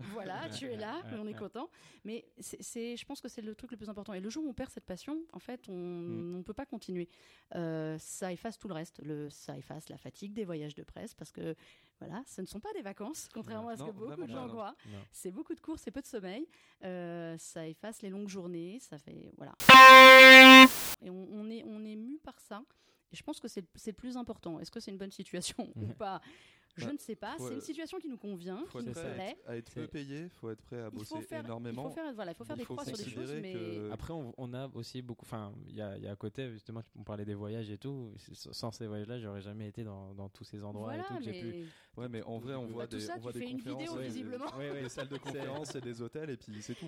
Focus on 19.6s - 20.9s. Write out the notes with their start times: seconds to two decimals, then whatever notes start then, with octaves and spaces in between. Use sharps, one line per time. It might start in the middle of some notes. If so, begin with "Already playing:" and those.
19.70 C4 C5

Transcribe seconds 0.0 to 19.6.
voilà, tu es là, on est content. Mais c'est, je pense que c'est le truc le plus important. Et le jour où on perd cette passion, en fait, on Mm. ne peut pas continuer. Euh, ça efface tout le reste. Le, ça efface la fatigue des voyages de presse parce que, voilà, ce ne sont pas des vacances, contrairement à ce que beaucoup de gens croient. C'est beaucoup de courses et peu de sommeil. Euh, ça efface les longues journées. Ça fait, voilà.